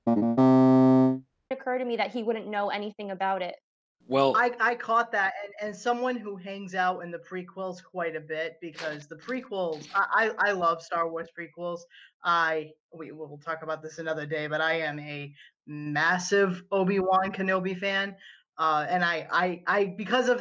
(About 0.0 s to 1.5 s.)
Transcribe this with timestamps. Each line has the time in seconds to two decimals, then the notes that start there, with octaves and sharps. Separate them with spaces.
0.07 A#2
0.16 G#2
0.22 A#2
0.38 C3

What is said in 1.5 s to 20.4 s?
occur to me that he wouldn't know anything about it. Well, i i caught that and and someone who hangs out in the prequels quite a bit because the prequels i i, I love star wars prequels i we will talk about this another day but i am a massive obi-wan kenobi fan uh, and I, I, I, because of